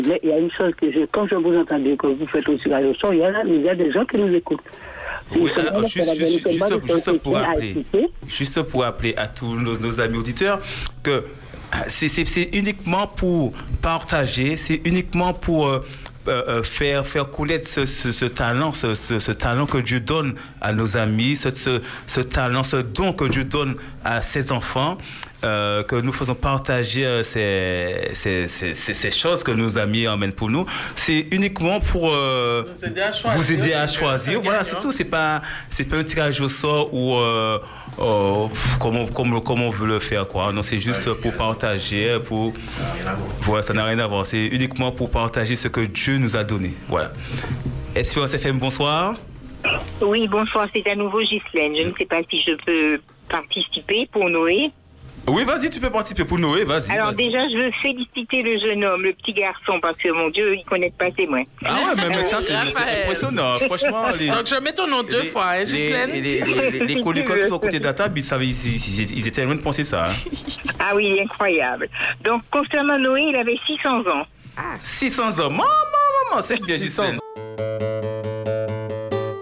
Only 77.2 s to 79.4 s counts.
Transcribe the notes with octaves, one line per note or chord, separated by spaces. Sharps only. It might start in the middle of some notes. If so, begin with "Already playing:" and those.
Already playing: A4
A2
A2
A2
A2
A2
A2
A2
A2
A2 G4